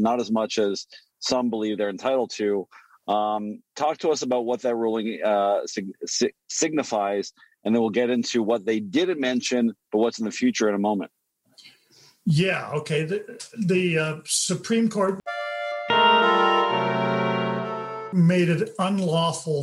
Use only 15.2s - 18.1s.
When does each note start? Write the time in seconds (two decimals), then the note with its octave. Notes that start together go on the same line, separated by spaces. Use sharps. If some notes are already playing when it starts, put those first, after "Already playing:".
15.27 D5 F5
15.90 G#3 A3 A#4
16.21 G3 F4 A4
16.70 C3 F#3 A3
17.63 A4